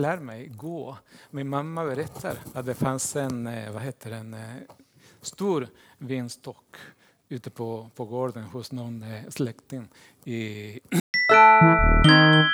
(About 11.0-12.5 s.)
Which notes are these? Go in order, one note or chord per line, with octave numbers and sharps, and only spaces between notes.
B6
A3 A4 E5 E6 F#6 D7
E3
D#1
D#3 C4 D#4 G#6 G7
G7